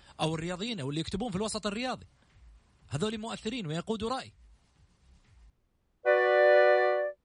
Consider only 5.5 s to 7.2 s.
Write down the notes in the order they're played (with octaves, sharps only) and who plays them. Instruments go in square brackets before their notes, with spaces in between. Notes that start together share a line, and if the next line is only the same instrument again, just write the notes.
[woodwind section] F#4 B4 D5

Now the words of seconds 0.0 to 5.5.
أو الرياضيين أو اللي يكتبون في الوسط الرياضي. هذول مؤثرين ويقودوا رأي.